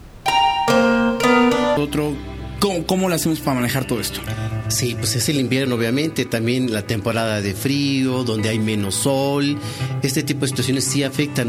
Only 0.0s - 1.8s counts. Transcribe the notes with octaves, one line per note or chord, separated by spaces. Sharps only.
G5 A#5
A#3 C5
B3 A#4
D4